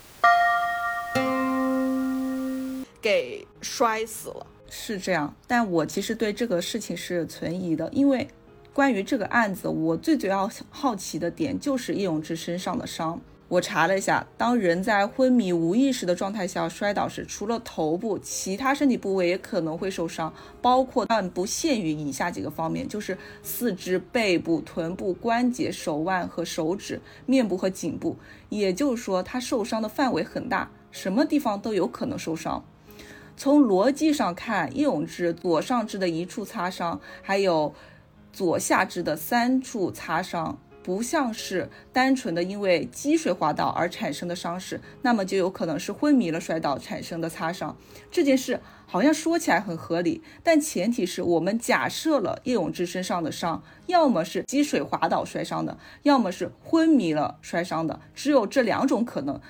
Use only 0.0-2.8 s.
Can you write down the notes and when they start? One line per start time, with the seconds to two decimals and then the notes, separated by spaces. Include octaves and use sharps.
0.24 F5 D6 F6 A#6
1.15 C4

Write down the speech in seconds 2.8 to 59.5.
给摔死了。是这样，但我其实对这个事情是存疑的，因为关于这个案子，我最主要好奇的点就是叶永志身上的伤。我查了一下，当人在昏迷无意识的状态下摔倒时，除了头部，其他身体部位也可能会受伤，包括但不限于以下几个方面，就是四肢、背部、臀部、关节、手腕和手指、面部和颈部。也就是说，他受伤的范围很大，什么地方都有可能受伤。从逻辑上看，叶永志左上肢的一处擦伤，还有左下肢的三处擦伤，不像是单纯的因为积水滑倒而产生的伤势，那么就有可能是昏迷了摔倒产生的擦伤。这件事好像说起来很合理，但前提是我们假设了叶永志身上的伤，要么是积水滑倒摔伤的，要么是昏迷了摔伤的，只有这两种可能。